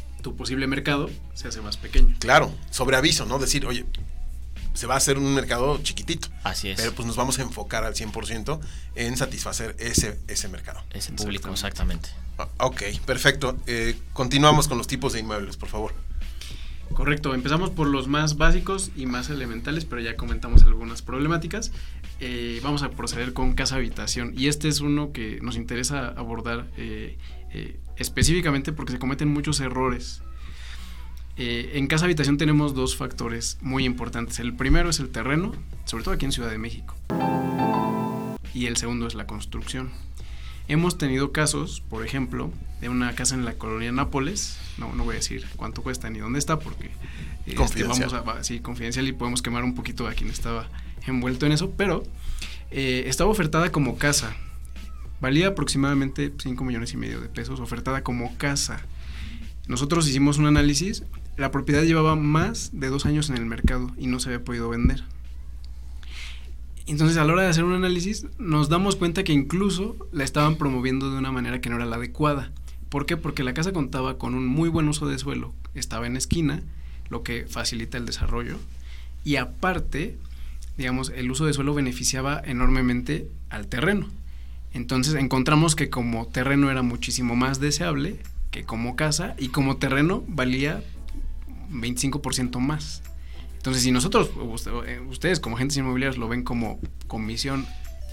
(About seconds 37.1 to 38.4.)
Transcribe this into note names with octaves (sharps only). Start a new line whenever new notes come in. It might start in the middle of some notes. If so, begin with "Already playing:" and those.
Already playing: F2 C3 E3 G#3
G5 A5
C3 E3 A3 G5 A5
A5 B5